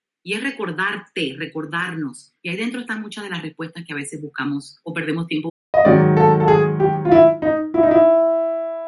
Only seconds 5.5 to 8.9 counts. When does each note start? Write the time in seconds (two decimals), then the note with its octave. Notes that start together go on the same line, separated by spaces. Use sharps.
5.74 D#5
5.85 G#2 D#3 F#3 D5
6.17 A4
6.40 A4
6.48 G#4
6.80 G4
7.05 F4
7.11 E4
7.42 D#4
7.74 E4
7.83 D#4
7.91 E4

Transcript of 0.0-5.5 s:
Y es recordarte, recordarnos. Y ahí dentro están muchas de las respuestas que a veces buscamos o perdemos tiempo